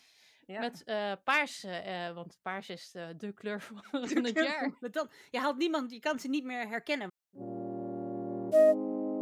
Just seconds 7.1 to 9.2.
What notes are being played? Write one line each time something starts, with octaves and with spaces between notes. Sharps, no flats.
A#2 G3 C#4 F4
G#3 C4 D#4 D#5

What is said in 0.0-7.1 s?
Met eh, paars, eh, want paars is eh, de kleur van, van het jaar. Dan, je haalt niemand, je kan ze niet meer herkennen.